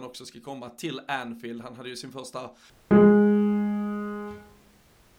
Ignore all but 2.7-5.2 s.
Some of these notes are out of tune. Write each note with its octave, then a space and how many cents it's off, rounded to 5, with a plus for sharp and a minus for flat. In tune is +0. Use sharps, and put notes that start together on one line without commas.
G#3 -5